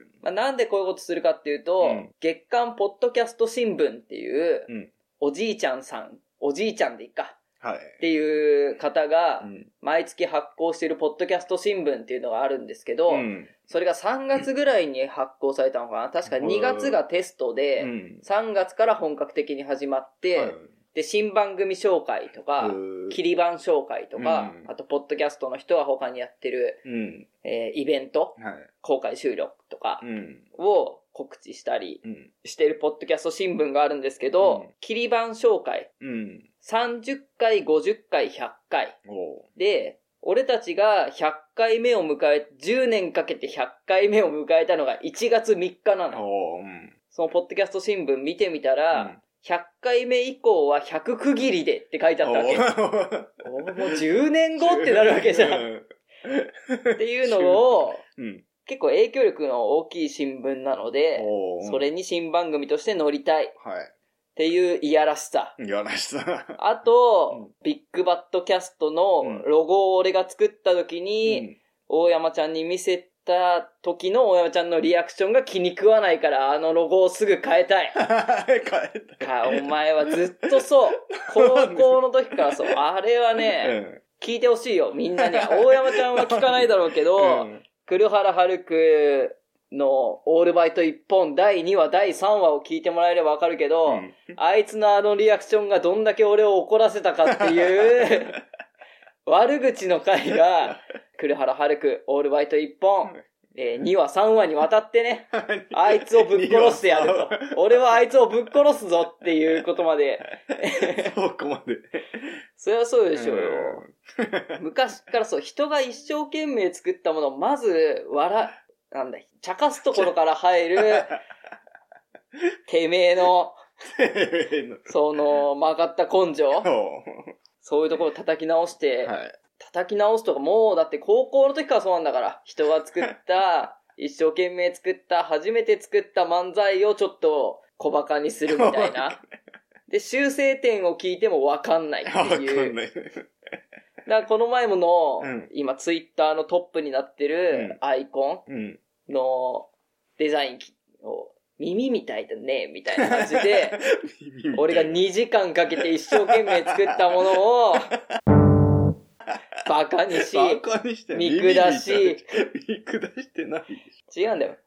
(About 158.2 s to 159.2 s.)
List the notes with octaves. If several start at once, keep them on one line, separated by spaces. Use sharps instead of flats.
C#2 G2 D3